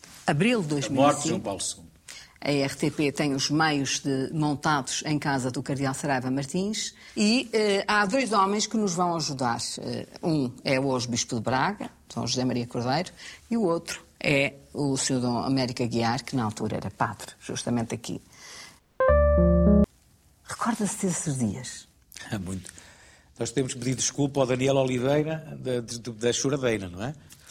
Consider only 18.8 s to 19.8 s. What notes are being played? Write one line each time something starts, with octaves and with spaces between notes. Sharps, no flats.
C5
D2 D5
F3
G#3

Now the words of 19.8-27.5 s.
Recorda-se desses dias? É muito. Nós temos que pedir desculpa ao Daniel Oliveira da, da choradeira, não é?